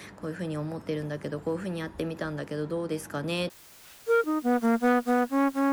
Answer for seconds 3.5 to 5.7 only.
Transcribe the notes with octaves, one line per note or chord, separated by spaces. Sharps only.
A#4
D#4
B3
A#3
B3
B3
C#4
C#4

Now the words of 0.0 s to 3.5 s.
こういうふうに思ってるんだけどこういうふうにやってみたんだけどどうですかね？